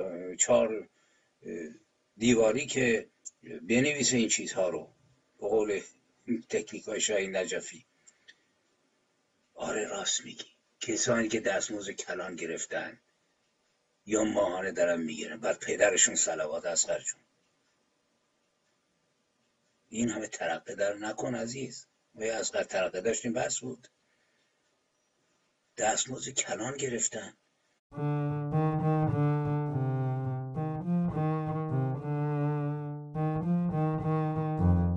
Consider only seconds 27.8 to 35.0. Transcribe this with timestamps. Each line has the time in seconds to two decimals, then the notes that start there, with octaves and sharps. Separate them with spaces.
27.94 D3
28.52 D#3
28.82 D#3
29.11 D3
29.69 C3
30.55 D#3
30.85 F3
31.13 D#3
31.70 C3
32.00 D3
33.16 D#3
33.45 F3
33.73 D#3
34.02 D#3
34.59 F2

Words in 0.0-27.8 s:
چهار دیواری که بنویسه این چیزها رو به قول تکنیک های شاهی نجفی. آره راست میگی. کسانی که دستموز کلان گرفتن یا ماهانه دارن می‌گیرن بر پدرشون سلوات از جون این همه ترقه در نکن عزیز. از ترقه داشتیم بس بود؟ دستموز کلان گرفتن.